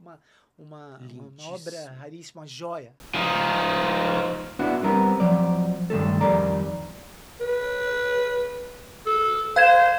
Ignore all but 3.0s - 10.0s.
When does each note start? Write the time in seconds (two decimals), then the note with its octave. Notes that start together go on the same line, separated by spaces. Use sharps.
3.14 F3 D#4
4.59 B3 D4 E4 F#4
4.83 G3 B3 C4 A#4
5.20 F3 F#3 C4 D5
5.90 G2 D#3 A3 A4
6.21 F2 D#3 G3 D5 A#5
7.40 B4
9.06 A4
9.56 C5 F5 G#6 E7